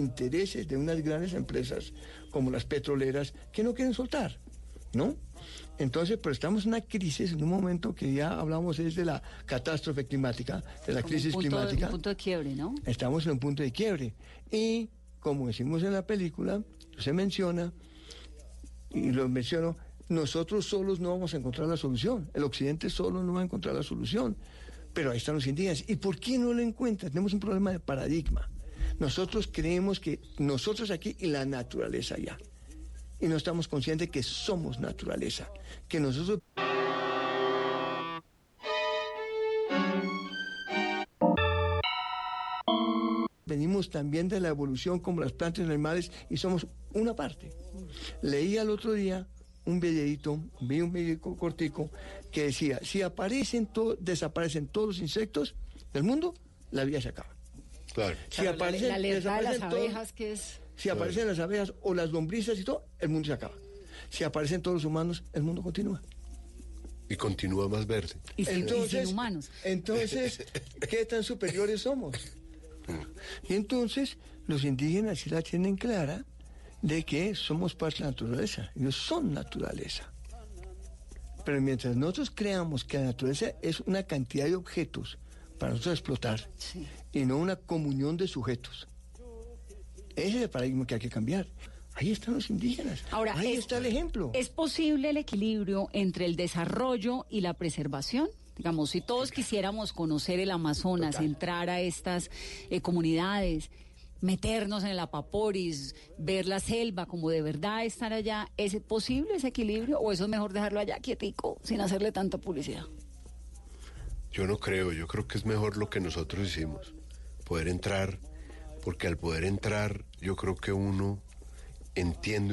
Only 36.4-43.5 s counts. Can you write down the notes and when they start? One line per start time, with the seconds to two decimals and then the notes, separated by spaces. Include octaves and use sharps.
36.58 C3 E3 C#4 F#4 G4 D#5
38.63 A4 D#5 B5
39.15 A4
39.69 F#3 G3 C#4 D4 F#4 C#5
40.01 C#6
40.31 G6
40.70 G#3 D#4 F#4 F#5 G5 A#5
41.21 F3 G3 A#3 D4 D#4
41.37 F2 A4 D5 A5 D6
41.84 F#5 A#5 B5 E6
42.68 A3 A#3 E4 C6 C#6